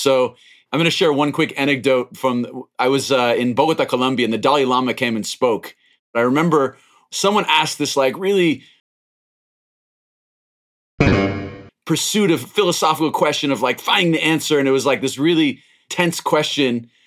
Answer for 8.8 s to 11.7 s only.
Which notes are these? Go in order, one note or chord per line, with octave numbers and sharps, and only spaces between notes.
C#3
F#2
G2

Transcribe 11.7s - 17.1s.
pursuit of philosophical question of like finding the answer, and it was like this really tense question.